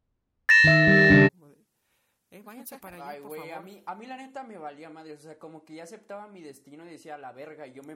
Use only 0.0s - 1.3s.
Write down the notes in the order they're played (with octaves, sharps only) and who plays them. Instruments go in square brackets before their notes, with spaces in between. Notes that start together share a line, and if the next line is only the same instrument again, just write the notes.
[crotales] A6 A#6 E7
[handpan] D#3 E5
G3
C#3 G3 D4